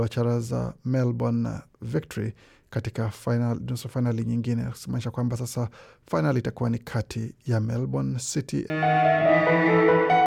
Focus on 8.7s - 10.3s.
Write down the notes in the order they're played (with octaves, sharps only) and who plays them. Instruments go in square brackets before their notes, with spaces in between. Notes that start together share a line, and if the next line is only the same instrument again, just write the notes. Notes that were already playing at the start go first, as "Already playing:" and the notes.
Already playing: [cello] D#3
[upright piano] F#5
E5
E5
[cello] E3 [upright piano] D#5
[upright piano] B4
A4
B4
F#5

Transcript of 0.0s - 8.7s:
wacharaza Melbourne Victory katika final, nusu fainali nyingine, kumaanisha kwamba sasa fainali itakuwa ni kati ya Melbourne City